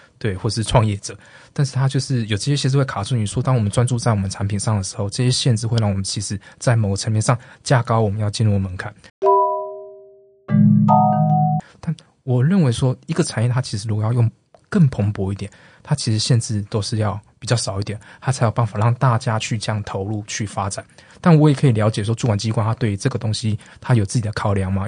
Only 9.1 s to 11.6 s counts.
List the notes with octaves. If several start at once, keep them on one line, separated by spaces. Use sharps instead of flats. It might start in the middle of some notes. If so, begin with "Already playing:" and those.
G4 D#5 F5 B5
A#2 D3 E3 G#3
D#5 F5 F#5 A5 A#5 D#6
D#3
F#5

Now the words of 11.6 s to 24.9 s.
但我认为说，一个产业它其实如果要用更蓬勃一点，它其实限制都是要比较少一点，它才有办法让大家去这样投入去发展。但我也可以了解说，主管机关它对于这个东西它有自己的考量嘛？